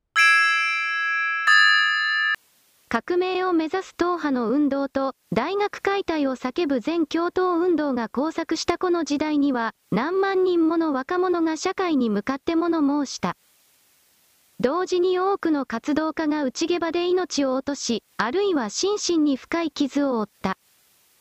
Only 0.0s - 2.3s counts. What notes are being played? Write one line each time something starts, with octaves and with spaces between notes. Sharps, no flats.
E6 G#6 C7 D7 E7
D#6 G#6 A6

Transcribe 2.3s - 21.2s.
革命を目指す党派の運動と大学解体を叫ぶ全共闘運動が交錯したこの時代には何万人もの若者が社会に向かって物申した。同時に多くの活動家が内毛場で命を落とし、あるいは心身に深い傷を負った。